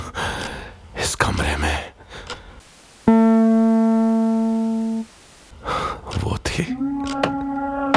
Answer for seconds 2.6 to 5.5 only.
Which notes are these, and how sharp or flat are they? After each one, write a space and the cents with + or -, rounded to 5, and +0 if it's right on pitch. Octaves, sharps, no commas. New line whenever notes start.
A3 +35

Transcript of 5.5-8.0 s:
वो थी।